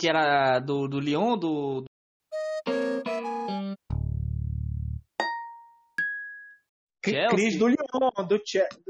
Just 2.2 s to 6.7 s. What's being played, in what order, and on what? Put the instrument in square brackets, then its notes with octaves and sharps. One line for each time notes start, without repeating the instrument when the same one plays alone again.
[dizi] D#5
[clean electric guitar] A#3 C4 A#4 [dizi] C#5
[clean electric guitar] A#3 B4 [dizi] E5
[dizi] G#5
[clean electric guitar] G3
[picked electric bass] D1
[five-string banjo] A#5
[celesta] G#6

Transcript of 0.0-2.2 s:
que era do, do Lyon, do, do